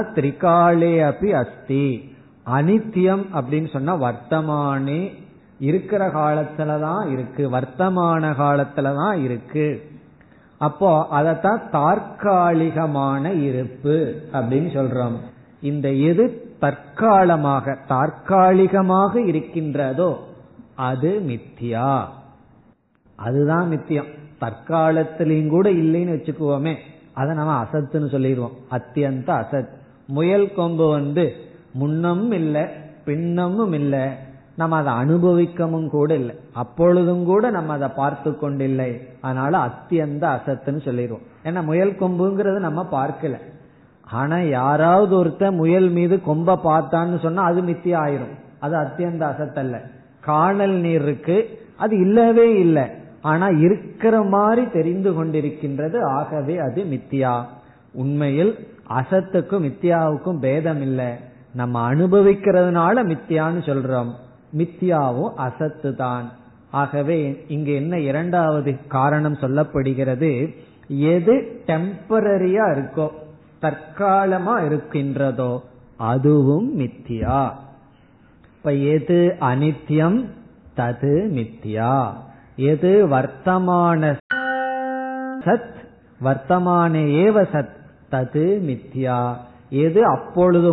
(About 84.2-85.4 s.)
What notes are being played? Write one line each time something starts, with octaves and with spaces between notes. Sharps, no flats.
C4 F#6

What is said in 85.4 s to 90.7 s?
சத் வர்த்தமான ஏவ சத் தது மித்தியா. எது அப்பொழுது